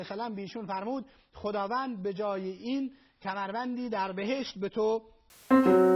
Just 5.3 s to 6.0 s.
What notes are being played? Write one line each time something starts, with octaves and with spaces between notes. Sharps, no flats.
C4
F#3